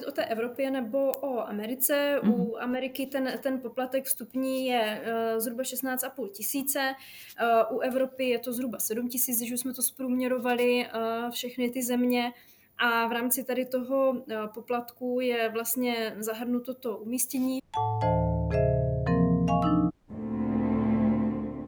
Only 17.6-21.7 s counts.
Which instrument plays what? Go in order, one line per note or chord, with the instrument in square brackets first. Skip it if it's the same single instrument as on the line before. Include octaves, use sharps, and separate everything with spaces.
[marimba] A2 F#5 A5
D2 E3 C5 D#5 A5
C3 G#4 C5 D#5 E5
E3 F3 A#3 C4 A#4
D#5 F5 G#5 C#6
F3 D4 D#4 E6
[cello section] D2 A#2 A3 C4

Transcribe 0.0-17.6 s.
o té Evropě nebo o Americe. Mm-hmm. U Ameriky ten, ten poplatek vstupní je uh, zhruba 16,5 tisíce, uh, u Evropy je to zhruba 7 tisíc, když už jsme to zprůměrovali uh, všechny ty země. A v rámci tady toho eh, poplatku je vlastně zahrnuto to umístění